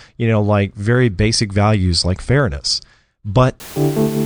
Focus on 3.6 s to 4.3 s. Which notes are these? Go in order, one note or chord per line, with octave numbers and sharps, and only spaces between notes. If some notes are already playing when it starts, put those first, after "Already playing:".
D3 E4 G4
A3